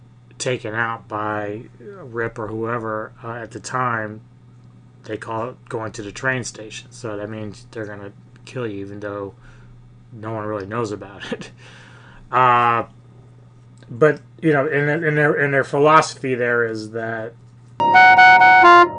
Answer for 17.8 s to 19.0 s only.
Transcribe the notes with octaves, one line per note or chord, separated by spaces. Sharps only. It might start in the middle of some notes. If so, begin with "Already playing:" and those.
Already playing: A#5
F#5
F#5
F#5
F4